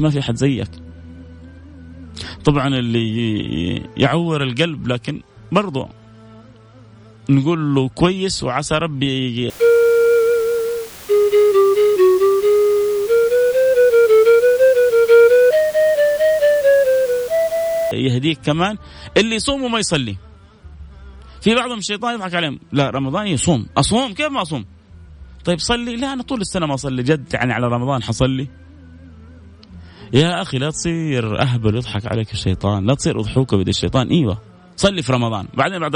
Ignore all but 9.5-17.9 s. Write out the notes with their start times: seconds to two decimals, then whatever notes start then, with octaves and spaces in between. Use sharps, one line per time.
9.60 A#4
11.09 G#4
11.32 G#4
11.53 G4
11.75 G#4
11.97 F#4
12.19 G4
12.42 G#4
13.08 A#4
13.30 B4
13.53 C5
13.75 B4
13.91 A#4
14.08 A4
14.25 A#4
14.41 B4
14.58 C5
14.74 B4
14.91 A#4
15.08 A#4
15.29 B4
15.52 D#5
15.73 D#5
15.96 D5
16.18 D#5
16.40 D5
16.63 C#5
16.85 C5
17.07 B4
17.29 E5
17.51 E5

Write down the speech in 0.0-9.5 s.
ما في أحد زيك. طبعا اللي يعور القلب لكن برضو نقول له كويس وعسى ربي